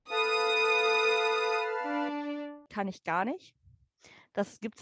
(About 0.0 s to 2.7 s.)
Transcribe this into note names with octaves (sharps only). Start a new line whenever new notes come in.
A4 B4 F5 A5 D#6
D4